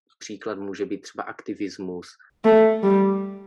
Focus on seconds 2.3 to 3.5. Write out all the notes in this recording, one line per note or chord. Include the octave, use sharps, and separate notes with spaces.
A3
G3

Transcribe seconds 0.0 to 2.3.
příklad může být třeba aktivismus,